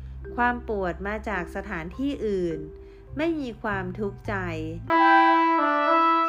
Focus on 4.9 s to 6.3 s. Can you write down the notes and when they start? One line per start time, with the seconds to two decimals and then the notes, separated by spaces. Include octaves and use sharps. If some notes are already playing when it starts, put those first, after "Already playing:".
Already playing: E4
4.99 G5
5.28 E5
5.59 D4
5.88 E4